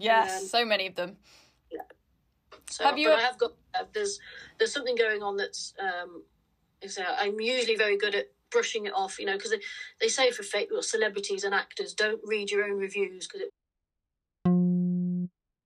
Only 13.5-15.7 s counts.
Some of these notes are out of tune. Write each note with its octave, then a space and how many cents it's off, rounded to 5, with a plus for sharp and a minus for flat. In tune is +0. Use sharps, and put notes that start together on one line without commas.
F3 +35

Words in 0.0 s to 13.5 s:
yes, um, so many of them. Yeah. So, Have you- I have got uh, there's there's something going on that's um, is uh, I'm usually very good at brushing it off, you know, because they, they say for fake well, celebrities and actors, don't read your own reviews because it